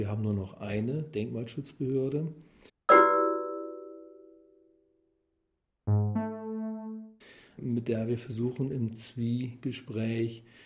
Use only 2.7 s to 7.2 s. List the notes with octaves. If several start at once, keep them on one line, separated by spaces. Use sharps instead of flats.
E4 F#4 G4 B4 D5 E6
G#2
A3